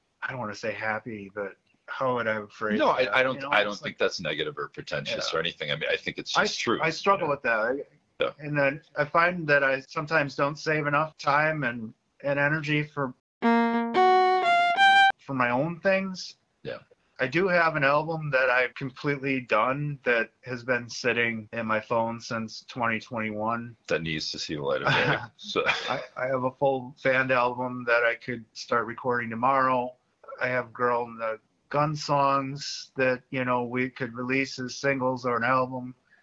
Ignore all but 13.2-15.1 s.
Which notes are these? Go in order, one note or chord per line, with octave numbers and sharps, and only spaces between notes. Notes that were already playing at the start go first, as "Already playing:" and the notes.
A#3
F#4
F5
G5